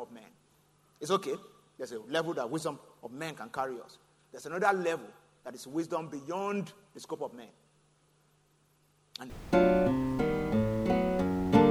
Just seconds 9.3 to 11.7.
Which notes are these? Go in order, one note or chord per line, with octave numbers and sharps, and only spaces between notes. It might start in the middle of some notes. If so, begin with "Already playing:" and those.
F#3 B3 D4 F4
C3
D#3 G3 B3
A2
F#3 B3
F#2
D3 G3 A#3 D4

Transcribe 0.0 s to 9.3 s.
of men. It's okay. There's a level that wisdom of men can carry us. There's another level that is wisdom beyond the scope of men and